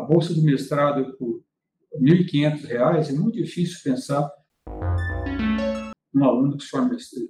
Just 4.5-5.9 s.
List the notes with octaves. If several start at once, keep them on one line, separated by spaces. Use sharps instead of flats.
G#1
F2
A6
B1
C#4
A3
C#5
E6